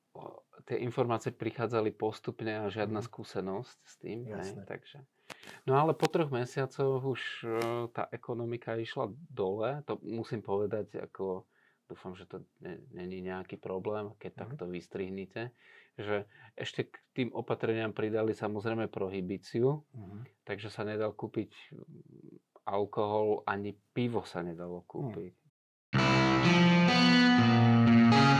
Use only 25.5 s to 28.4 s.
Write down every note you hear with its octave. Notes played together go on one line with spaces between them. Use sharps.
C2 E4
F3
B3
A#2
A#2
C#3 G#4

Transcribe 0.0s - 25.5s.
tie informácie prichádzali postupne a žiadna skúsenosť s tým. Ne? Takže No ale po troch mesiacoch už e, tá ekonomika išla dole, to musím povedať, ako dúfam, že to není nejaký problém, keď mm. takto vystrihnite, že ešte k tým opatreniam pridali samozrejme prohibíciu, mm. takže sa nedal kúpiť alkohol, ani pivo sa nedalo kúpiť, mm.